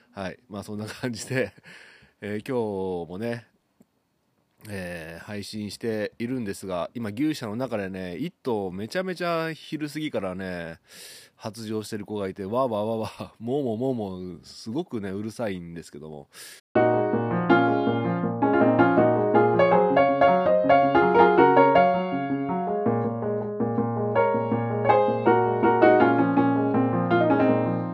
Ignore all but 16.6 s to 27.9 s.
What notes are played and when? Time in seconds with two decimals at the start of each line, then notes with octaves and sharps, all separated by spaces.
16.75 A#2 D#4 F#4
16.94 G#3
17.13 A#2
17.31 F3
17.49 A#2 C#4 F4
17.67 G#3
17.87 A#2
18.05 F3
18.23 A#2
18.42 G#3 C#4
18.53 F4
18.60 A#2 C4 D#4
18.79 F3 C#4 F4
18.97 A#2 D#4 F#4
19.16 G#3
19.34 A#2 F4 G#4
19.53 F3
19.59 C#5
19.71 F#3 G#4 C5
19.90 C#3
19.96 C#5 F5
20.09 C#3
20.21 C#5 F5
20.27 F#3
20.46 F#3 C5 D#5
20.64 C#3
20.69 C#5 F5
20.83 C#3
20.95 F4 G#4
21.01 F#3
21.15 A#4
21.19 F#3 F4 G#4
21.38 C#3 F#4 A#4
21.56 C#3 A#4 C#5
21.75 F#3 C#5 F5
21.94 F#3
22.12 C#3
22.30 C#3
22.49 F#3
22.67 G#3
22.86 A#2
23.04 A#2
23.22 G#3
23.41 G#3
23.60 A#2
23.78 A#2
23.96 G#3
24.15 G#3 A#4 C#5
24.34 A#2
24.52 A#2
24.70 G#3
24.85 C#5
24.89 G#3 G#4 C5
25.08 A#2
25.26 A#2 F#4 A#4
25.45 G#3
25.63 A#2 F#4 A#4
25.81 G#3 D#4 F#4
26.00 A#2 C#4 F4
26.18 F3 C#4
26.37 A#2 C#4
26.56 G#3
26.74 A#2 C4
26.93 F3
27.11 A#2 F4
27.20 D#4
27.30 G#3 C#4
27.39 C4 D#4
27.48 A#2
27.66 F3